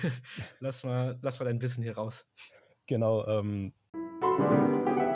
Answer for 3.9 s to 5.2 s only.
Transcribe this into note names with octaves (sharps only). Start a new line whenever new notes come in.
E4
F#4 A4 B5 C6
D3 D#3 G3 G#3 B3 D4
D3 D#3 G3 B3
B3 G4 G#4
E5 F#5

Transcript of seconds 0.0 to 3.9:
lass, mal, lass mal dein Wissen hier raus. Genau, ähm,